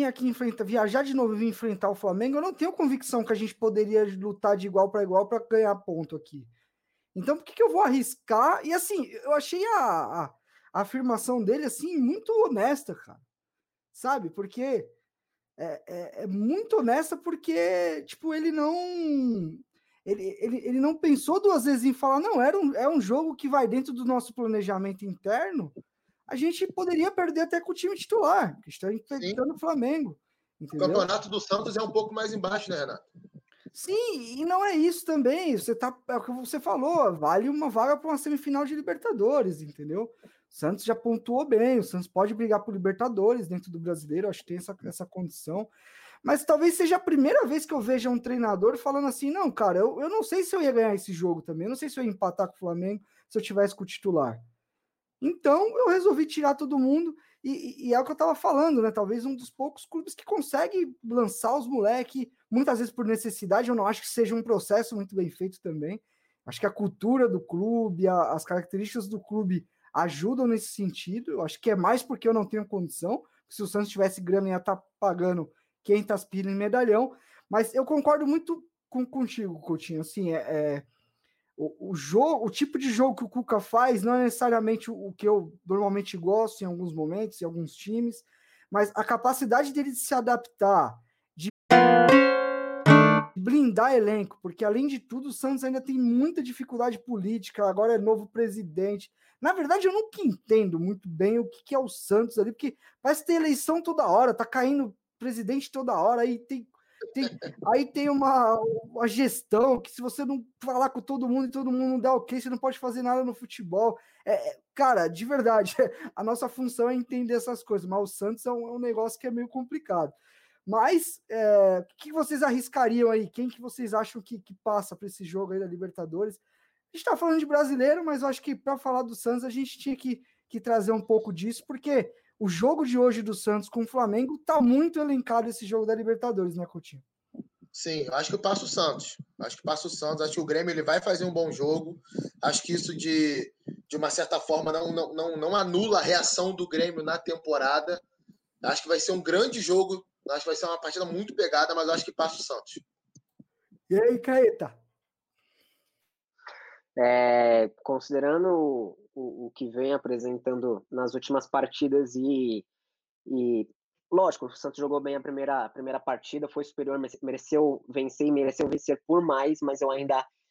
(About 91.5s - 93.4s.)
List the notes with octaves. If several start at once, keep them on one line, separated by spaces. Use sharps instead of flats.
F3 A#3 B3 F4
C#4 C5
D#3 A3 D4